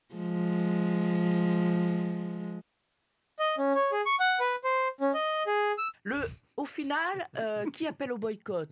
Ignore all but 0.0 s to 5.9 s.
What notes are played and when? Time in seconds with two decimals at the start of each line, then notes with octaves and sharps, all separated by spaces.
0.14 F3 G#3
3.39 D#5
3.58 C#4
3.75 C#5
3.92 G#4
4.06 C#6
4.20 F#5
4.40 B4
4.64 C5
5.01 C#4
5.14 D#5
5.47 G#4
5.78 E6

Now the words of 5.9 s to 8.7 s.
Le, au final, qui appelle au boycott?